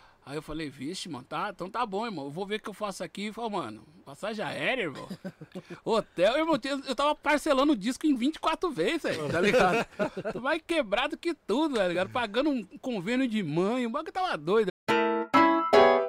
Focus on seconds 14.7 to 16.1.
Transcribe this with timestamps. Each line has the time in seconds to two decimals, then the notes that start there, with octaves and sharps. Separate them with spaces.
14.88 A3 E4 A#4
15.34 C#4 E4 B5 E6 C7
15.73 B3 G4 G#4 B4 C#5 E5